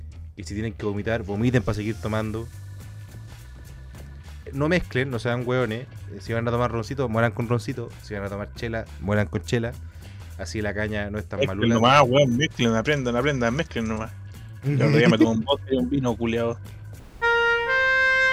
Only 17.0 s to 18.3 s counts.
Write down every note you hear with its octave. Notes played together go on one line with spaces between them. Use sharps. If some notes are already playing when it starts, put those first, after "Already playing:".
A#4
C5